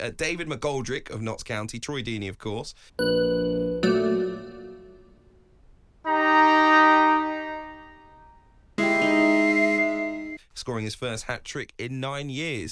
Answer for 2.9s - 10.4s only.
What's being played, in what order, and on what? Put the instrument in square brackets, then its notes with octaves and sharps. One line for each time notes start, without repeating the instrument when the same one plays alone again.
[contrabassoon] A#1 [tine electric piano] B4 [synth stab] F#6
[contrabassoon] A#2 [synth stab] F#3 A3 D5 [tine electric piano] F#4
[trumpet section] D#4 G4 A#5
[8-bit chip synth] G#3 [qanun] E4 G4 [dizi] E5 [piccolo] C7
[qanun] D#4